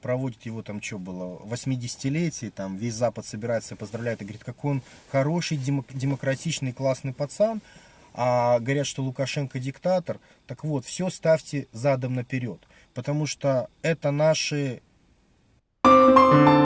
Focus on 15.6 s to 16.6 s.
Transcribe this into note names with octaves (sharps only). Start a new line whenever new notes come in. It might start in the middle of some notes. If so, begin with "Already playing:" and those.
C4 D6
C4
C6
D3
A5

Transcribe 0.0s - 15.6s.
проводит его там, что было, 80-летие, там весь Запад собирается поздравляет, и говорит, какой он хороший, демократичный, классный пацан, а говорят, что Лукашенко диктатор, так вот, все ставьте задом наперед, потому что это наши